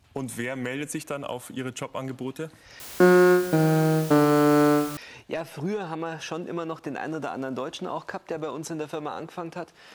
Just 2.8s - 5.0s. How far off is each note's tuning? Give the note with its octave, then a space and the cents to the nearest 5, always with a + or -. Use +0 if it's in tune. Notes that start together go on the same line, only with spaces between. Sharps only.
F#3 -45
D#3 +25
D3 +10